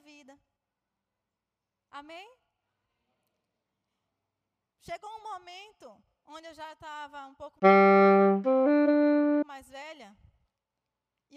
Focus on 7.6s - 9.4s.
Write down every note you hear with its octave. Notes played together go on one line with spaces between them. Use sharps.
G3
C4
D4
D4